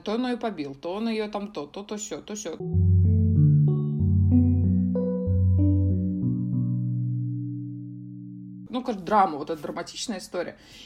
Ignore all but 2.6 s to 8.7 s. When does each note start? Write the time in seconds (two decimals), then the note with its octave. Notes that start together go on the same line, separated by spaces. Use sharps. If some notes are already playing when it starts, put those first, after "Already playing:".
Already playing: E3 F#4
2.73 F#2
3.05 A3
3.36 D3
3.68 F#4
4.00 F#2
4.32 B3
4.64 F#3
4.95 B4
5.27 F#2
5.59 D4
5.90 F#3
6.22 B2
6.53 B2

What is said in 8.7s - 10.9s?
Ну, как драма, вот эта драматичная история.